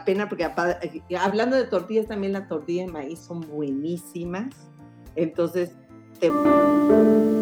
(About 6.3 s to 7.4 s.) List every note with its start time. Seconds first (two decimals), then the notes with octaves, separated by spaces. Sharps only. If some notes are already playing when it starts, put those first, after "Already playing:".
Already playing: D4
6.45 D4
6.89 A3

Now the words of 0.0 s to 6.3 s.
pena, porque hablando de tortillas, también la tortilla de maíz son buenísimas. Entonces, te